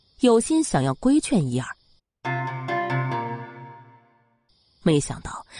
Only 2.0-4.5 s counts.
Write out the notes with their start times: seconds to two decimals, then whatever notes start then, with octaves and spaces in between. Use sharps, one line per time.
2.25 C3 F4
2.47 C3
2.68 G3 F4
2.90 C3
3.11 A#2